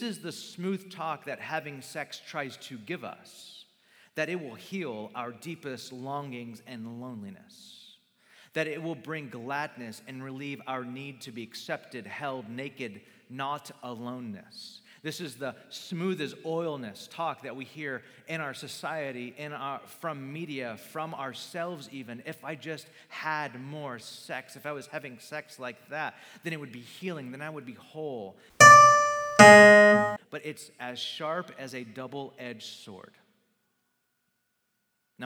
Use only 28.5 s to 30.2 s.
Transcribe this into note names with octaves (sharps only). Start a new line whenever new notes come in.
D5
G#3